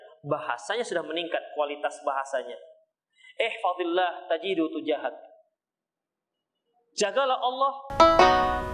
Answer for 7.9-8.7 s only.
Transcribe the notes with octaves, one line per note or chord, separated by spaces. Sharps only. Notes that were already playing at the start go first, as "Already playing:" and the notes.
Already playing: C#4
E4
F#3 B3 D#4 F#4